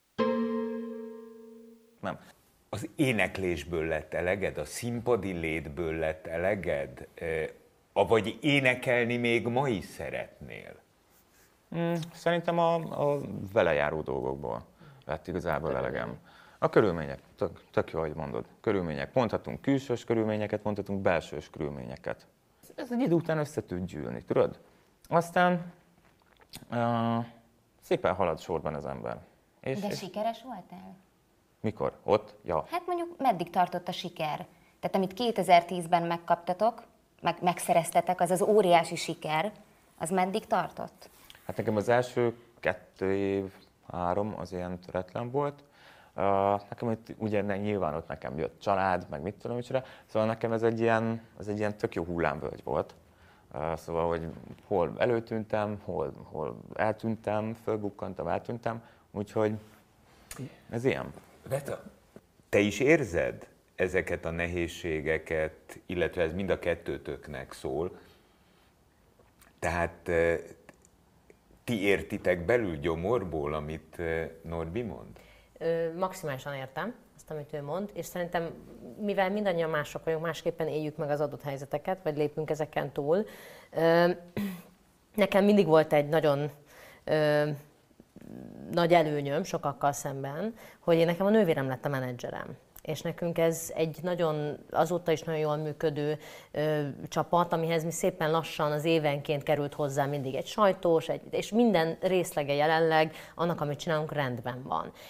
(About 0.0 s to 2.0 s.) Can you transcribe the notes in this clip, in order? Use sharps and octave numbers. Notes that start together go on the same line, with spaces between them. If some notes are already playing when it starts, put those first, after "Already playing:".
A#3 A4 C5